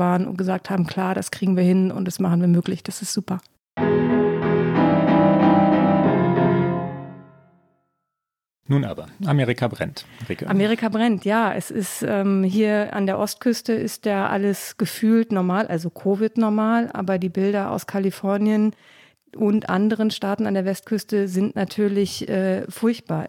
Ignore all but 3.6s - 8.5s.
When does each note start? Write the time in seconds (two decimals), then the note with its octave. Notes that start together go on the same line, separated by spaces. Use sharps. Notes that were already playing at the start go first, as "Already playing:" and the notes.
3.77 E2 B2 G#3
4.10 E2 B2 G#3
4.42 E2 B2 G#3
4.74 G2 E3 G3 C4 D#4
5.07 G2 E3 G3 C4 D#4
5.39 G2 E3 G3 C4 D#4
5.72 G2 E3 G3 C4 D#4
6.04 F#2 C#3 F3
6.36 F#2 C#3 F3